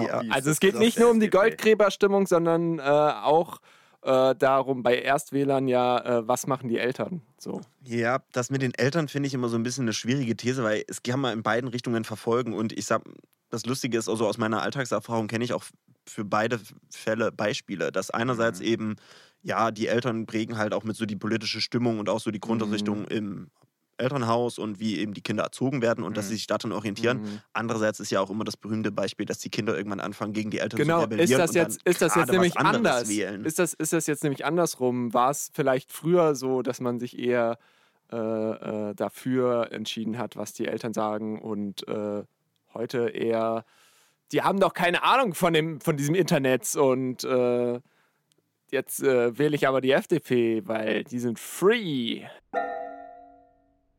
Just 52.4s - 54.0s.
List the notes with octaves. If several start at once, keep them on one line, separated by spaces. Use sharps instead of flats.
C#4 B4 E5 F5